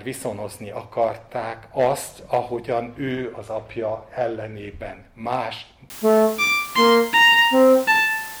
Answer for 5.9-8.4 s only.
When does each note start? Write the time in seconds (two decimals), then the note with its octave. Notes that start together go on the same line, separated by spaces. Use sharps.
6.02 A3
6.39 D6
6.76 A#3 C6
7.13 A#5
7.51 C4
7.88 A5